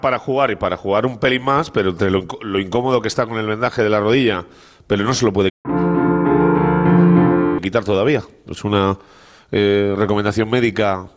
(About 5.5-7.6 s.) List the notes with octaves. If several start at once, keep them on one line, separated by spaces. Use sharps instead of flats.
D2 D3 F3
D2 D3 F3
D2 D3 F3 G#4
A#4
D2 D3 F3 A#4
F2 D3 F3
F2 D3 F3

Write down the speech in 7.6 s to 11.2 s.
quitar todavía. Es una eh, recomendación médica